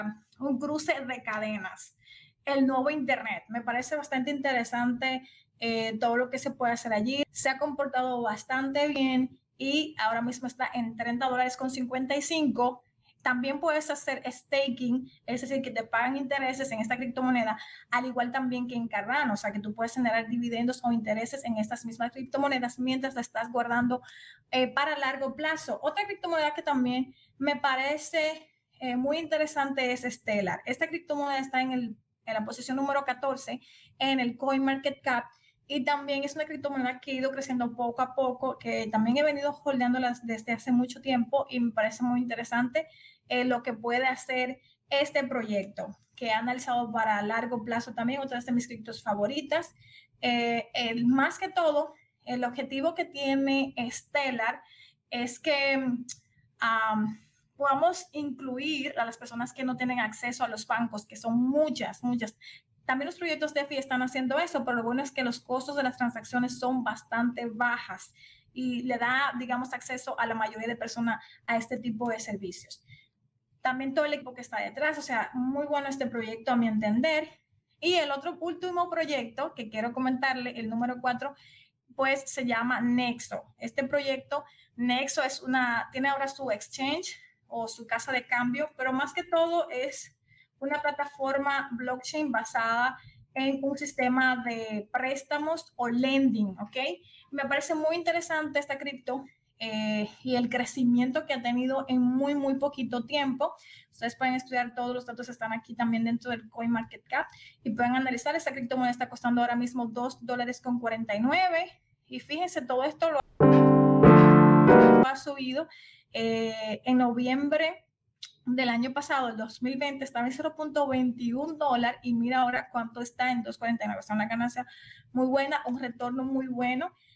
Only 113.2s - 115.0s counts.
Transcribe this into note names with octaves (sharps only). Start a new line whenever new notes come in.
D3 G3 C4
D3 F3 A3
G3 A#3 D#4 F#4 B4